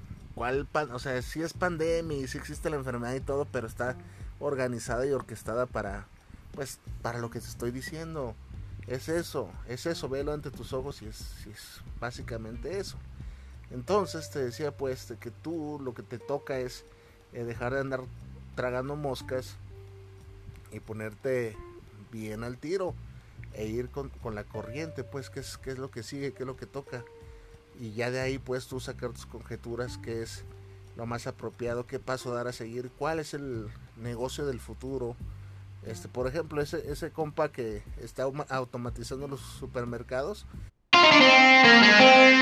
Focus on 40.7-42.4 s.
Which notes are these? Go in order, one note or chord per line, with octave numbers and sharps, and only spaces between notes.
F4
D#4
D4
C4
A#3
G#3
C4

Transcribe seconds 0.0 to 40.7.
cuál, o sea, sí es pandemia y sí existe la enfermedad y todo, pero está organizada y orquestada para, pues, para lo que te estoy diciendo. Es eso, es eso, velo ante tus ojos y es, básicamente eso. Entonces te decía pues que tú lo que te toca es eh, dejar de andar tragando moscas y ponerte bien al tiro e ir con, con la corriente, pues, ¿qué es, qué es lo que sigue, qué es lo que toca y ya de ahí puedes tú sacar tus conjeturas qué es lo más apropiado, qué paso dar a seguir, cuál es el negocio del futuro. Este, por ejemplo, ese, ese compa que está automatizando los supermercados